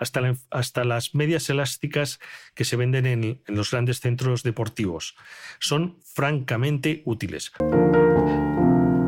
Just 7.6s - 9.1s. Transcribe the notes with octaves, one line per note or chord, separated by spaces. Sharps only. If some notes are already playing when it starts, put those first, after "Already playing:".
Already playing: D#2 C5
D3 F3 A#4
A#4
D2
C3 F3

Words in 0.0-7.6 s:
hasta, hasta las medias elásticas que se venden en, los grandes centros deportivos. Son francamente útiles.